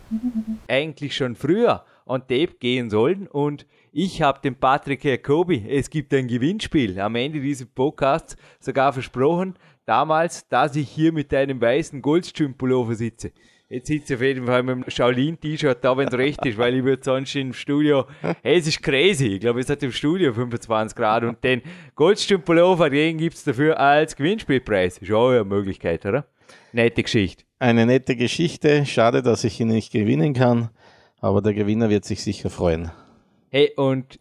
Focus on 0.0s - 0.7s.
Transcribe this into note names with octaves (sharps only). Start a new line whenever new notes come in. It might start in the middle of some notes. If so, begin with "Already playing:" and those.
A3
B3
A3
A3